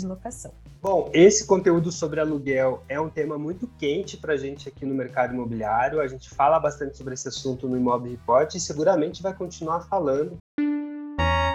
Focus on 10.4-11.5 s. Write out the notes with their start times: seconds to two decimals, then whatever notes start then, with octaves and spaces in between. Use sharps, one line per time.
10.58 D4
11.19 E2 C#4 A#5